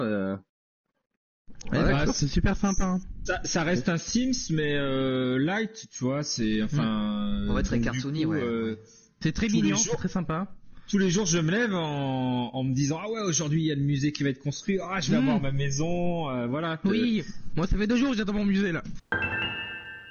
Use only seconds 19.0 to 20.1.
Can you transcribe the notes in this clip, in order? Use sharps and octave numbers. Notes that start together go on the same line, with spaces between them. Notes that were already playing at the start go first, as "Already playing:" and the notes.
G6
E7
A6
F7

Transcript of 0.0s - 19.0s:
euh. Ouais, Ouais, bah, d'accord. c'est super sympa. hein. Ça, ça reste un Sims, mais euh, light, tu vois, c'est enfin. Très donc, du cartoony, coup, ouais. euh, C'est très mignon, jours. c'est très sympa. Tous les jours, je me lève en, en me disant ah ouais, aujourd'hui il y a le musée qui va être construit, ah je vais Mm. avoir ma maison, euh, voilà. Oui, moi ça fait deux jours que j'attends mon musée là.